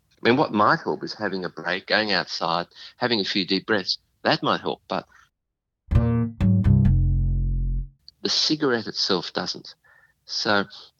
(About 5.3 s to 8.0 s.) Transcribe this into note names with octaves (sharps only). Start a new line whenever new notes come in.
E2 A#2
G#2 F#3
C2 G2
F1